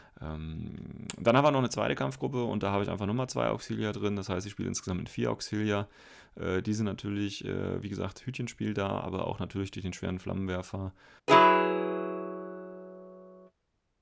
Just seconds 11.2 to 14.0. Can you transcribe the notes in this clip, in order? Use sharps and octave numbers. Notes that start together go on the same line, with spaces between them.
F#3 E4 G#4 B4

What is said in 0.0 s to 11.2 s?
Ähm, dann haben wir noch eine zweite Kampfgruppe und da habe ich einfach nochmal zwei Auxilia drin, das heißt, ich spiele insgesamt mit vier Auxilia. Äh, die sind natürlich, äh, wie gesagt, Hütchenspiel da, aber auch natürlich durch den schweren Flammenwerfer